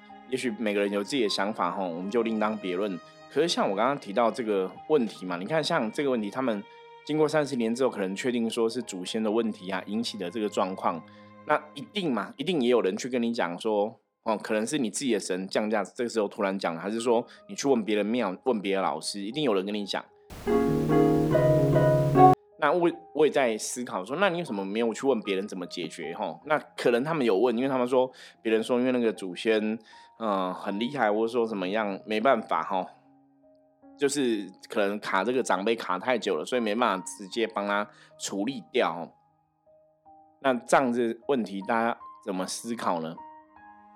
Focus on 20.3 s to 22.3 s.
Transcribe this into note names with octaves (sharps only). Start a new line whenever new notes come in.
A#3 C#4 F4 G#4
D#3
D#3 C#4 F4 G#4
C#3 F4 B4 D#5
D#3
C#3
F3 F4 B4 D#5
C#3 C#4 F#4 C#5 F#5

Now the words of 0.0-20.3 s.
也许每个人有自己的想法哈，我们就另当别论。可是像我刚刚提到这个问题嘛，你看像这个问题，他们经过三十年之后，可能确定说是祖先的问题啊引起的这个状况，那一定嘛，一定也有人去跟你讲说，哦，可能是你自己的神降价，这个时候突然讲，还是说你去问别人庙，问别的老师，一定有人跟你讲。